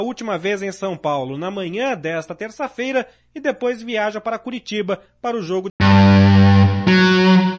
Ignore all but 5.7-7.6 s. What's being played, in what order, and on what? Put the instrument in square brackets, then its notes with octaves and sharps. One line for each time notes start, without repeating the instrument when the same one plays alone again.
[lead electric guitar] G2
F#3